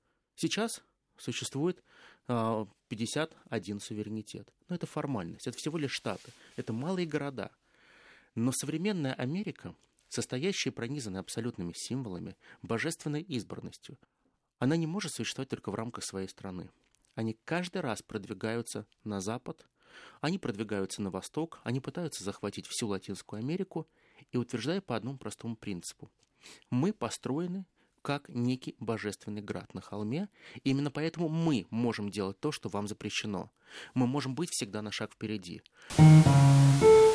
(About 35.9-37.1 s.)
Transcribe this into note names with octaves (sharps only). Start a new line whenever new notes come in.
D#3
C#3
A4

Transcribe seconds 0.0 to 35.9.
Сейчас существует 51 а, суверенитет. Но это формальность, это всего лишь штаты, это малые города. Но современная Америка, состоящая и пронизанная абсолютными символами, божественной избранностью, она не может существовать только в рамках своей страны они каждый раз продвигаются на запад, они продвигаются на восток, они пытаются захватить всю Латинскую Америку и утверждая по одному простому принципу. Мы построены как некий божественный град на холме. И именно поэтому мы можем делать то, что вам запрещено. Мы можем быть всегда на шаг впереди.